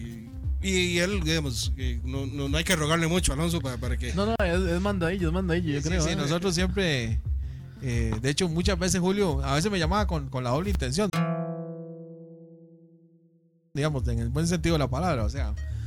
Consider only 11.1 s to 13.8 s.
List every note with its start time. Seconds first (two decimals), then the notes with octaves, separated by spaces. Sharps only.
11.13 E3 F3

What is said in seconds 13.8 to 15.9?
digamos, en el buen sentido de la palabra. O sea,